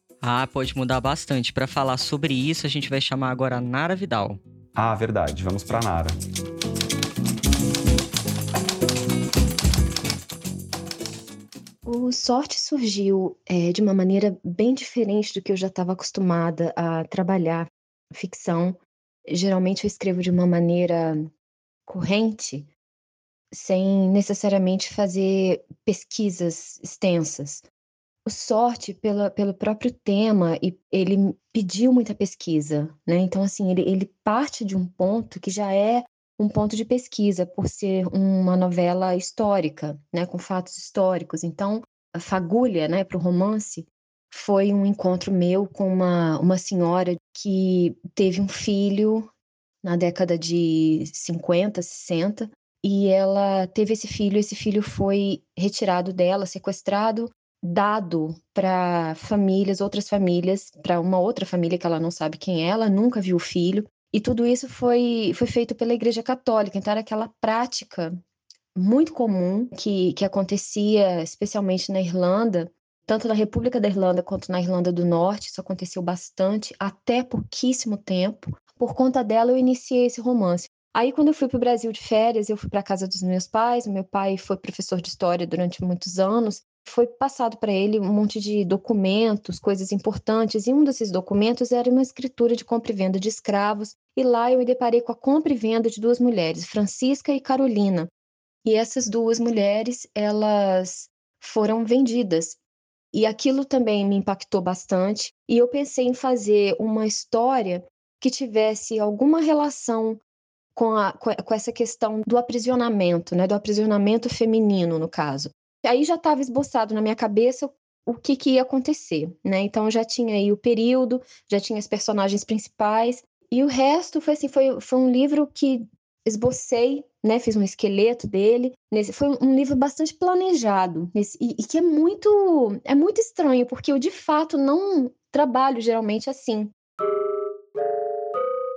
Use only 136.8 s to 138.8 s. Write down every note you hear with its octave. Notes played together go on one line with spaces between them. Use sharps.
G4 G#4 D#5 D6 E6
G#4 A4 D5 F5
B4 C5 D#6